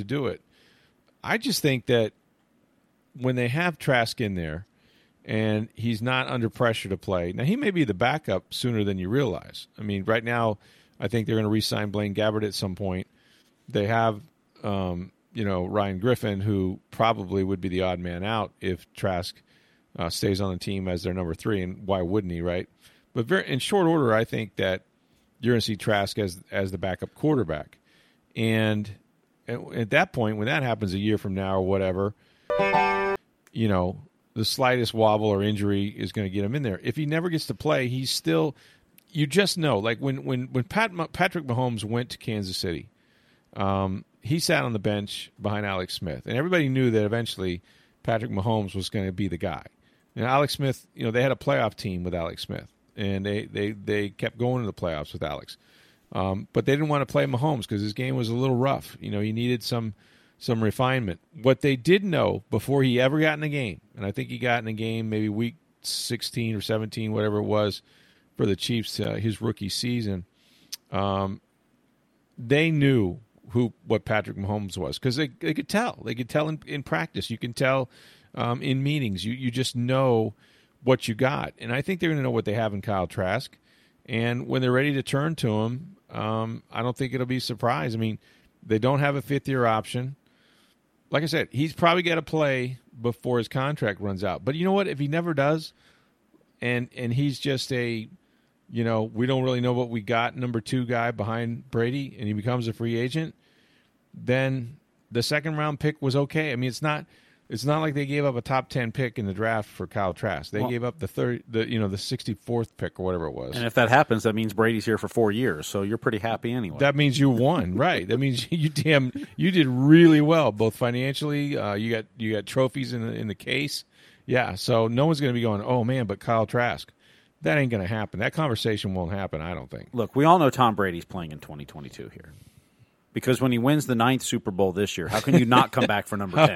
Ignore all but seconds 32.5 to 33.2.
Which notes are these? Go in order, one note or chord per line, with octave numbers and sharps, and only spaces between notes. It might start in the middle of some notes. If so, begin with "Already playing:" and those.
Already playing: B4 D5
G3
G3 F#5 A5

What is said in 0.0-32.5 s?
do it. I just think that when they have Trask in there, and he's not under pressure to play. Now he may be the backup sooner than you realize. I mean, right now, I think they're going to re-sign Blaine Gabbert at some point. They have, um, you know, Ryan Griffin, who probably would be the odd man out if Trask uh, stays on the team as their number three, and why wouldn't he, right? But very, in short order, I think that you're going to see Trask as as the backup quarterback, and at that point, when that happens a year from now or whatever,